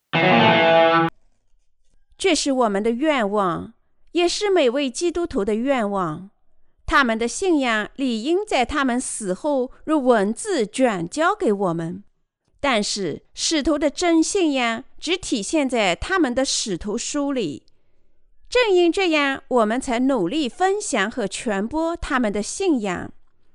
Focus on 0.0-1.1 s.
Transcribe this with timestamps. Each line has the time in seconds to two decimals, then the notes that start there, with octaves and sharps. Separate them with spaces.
0.15 E3
0.23 F#3
0.31 A#2
0.39 A3
0.47 E3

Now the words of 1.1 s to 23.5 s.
这是我们的愿望，也是每位基督徒的愿望。他们的信仰理应在他们死后如文字转交给我们。但是，使徒的真信仰只体现在他们的使徒书里。正因这样，我们才努力分享和传播他们的信仰。